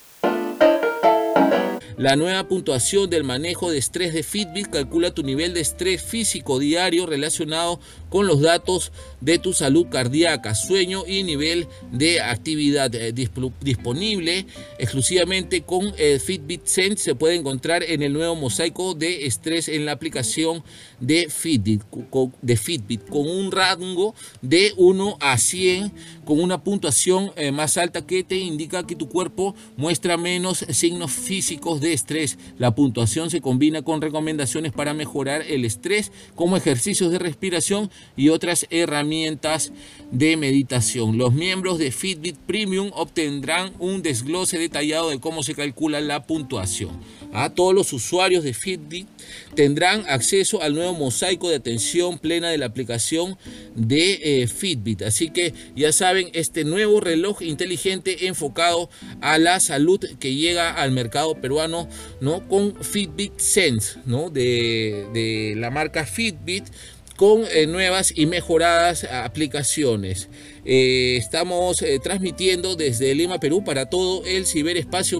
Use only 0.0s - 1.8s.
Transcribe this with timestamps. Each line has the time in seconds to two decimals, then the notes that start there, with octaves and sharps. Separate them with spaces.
0.24 A3 B3 D4 F4
0.61 D4 E4 C5 C#5 D#5
0.83 A#4
1.03 E4 A4 E5 F5
1.36 F#3 G#3 C#4 D#4 E4
1.51 F#3 G3 B3 E4 C#5